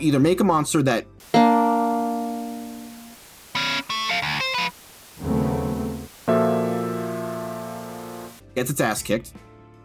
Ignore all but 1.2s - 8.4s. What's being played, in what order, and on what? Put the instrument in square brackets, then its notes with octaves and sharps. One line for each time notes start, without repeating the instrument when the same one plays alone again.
[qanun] A#3 D4
[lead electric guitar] B3 C#4
A3
A4 F5
D2
C5
F3 B4
[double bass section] D#2 C#3 F#3 A3 B3 C4
[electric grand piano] A#2 F3 A#3 F#4 A4 E5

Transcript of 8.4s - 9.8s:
gets its ass kicked